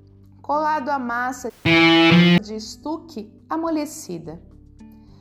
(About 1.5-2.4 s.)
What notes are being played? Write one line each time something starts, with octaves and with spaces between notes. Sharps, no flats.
E3
F3